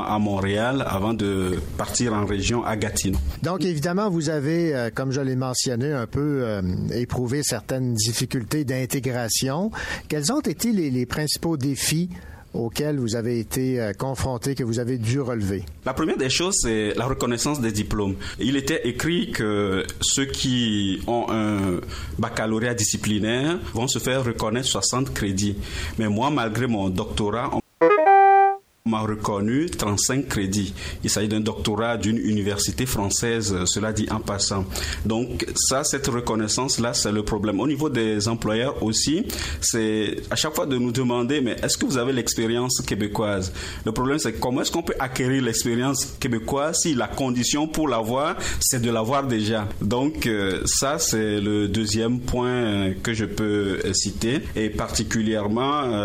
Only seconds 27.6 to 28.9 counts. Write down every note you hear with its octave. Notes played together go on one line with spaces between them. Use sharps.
E3
G#4
D#4
G4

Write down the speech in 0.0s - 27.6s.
à Montréal avant de partir en région à Gatineau. Donc, évidemment, vous avez, euh, comme je l'ai mentionné, un peu euh, éprouvé certaines difficultés d'intégration. Quels ont été les principaux défis auxquels vous avez été euh, confrontés, que vous avez dû relever? La première des choses, c'est la reconnaissance des diplômes. Il était écrit que ceux qui ont un baccalauréat disciplinaire vont se faire reconnaître 60 crédits. Mais moi, malgré mon doctorat, on